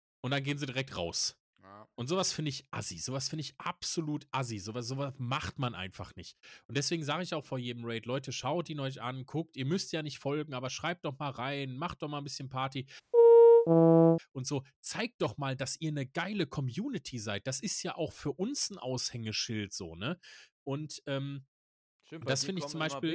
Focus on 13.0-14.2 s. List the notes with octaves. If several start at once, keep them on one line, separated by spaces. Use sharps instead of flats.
A#4
E3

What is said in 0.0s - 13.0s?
Und dann gehen sie direkt raus. Ja. Und sowas finde ich assi. Sowas finde ich absolut assi. Sowas, sowas macht man einfach nicht. Und deswegen sage ich auch vor jedem Raid, Leute, schaut ihn euch an, guckt, ihr müsst ja nicht folgen, aber schreibt doch mal rein, macht doch mal ein bisschen Party